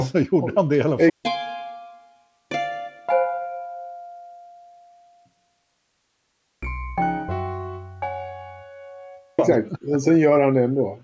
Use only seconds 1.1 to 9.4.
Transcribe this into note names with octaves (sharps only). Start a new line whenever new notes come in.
F5 G#5 C6 D6
D5 F5
C5 F5 G#5 B5
B1 C6 C#7 D7
C#3 F3 D#4 G5 F#6
F#2 F#4 E5 C6
C#5 F#5 G#5